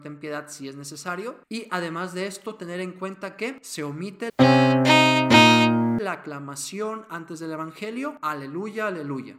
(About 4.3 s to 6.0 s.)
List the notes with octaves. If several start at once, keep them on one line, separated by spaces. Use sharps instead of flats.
C3 C4 C#4
D#4
A#2 A#3 D#4